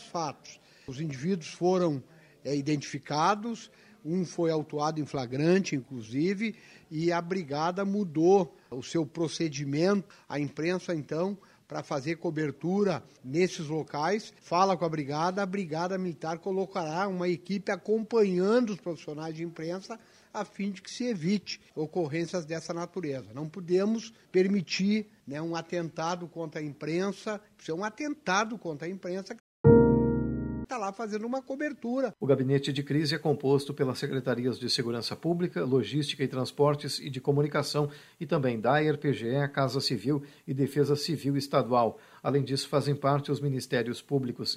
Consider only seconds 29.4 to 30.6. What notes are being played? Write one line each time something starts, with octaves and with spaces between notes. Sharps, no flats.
C#2 C3 D#3 G#3 A#3 A#4